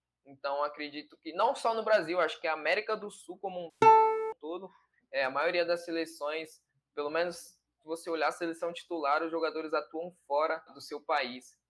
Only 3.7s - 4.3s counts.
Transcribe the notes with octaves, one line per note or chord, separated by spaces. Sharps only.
A4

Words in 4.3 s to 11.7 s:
todo, é, a maioria das seleções, pelo menos se você olhar a seleção titular, os jogadores atuam fora do seu país.